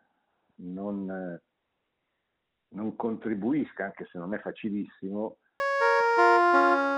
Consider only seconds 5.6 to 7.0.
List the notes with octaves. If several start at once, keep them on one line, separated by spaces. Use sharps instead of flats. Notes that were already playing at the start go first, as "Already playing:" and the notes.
Already playing: C#5
A#4
F4
C#4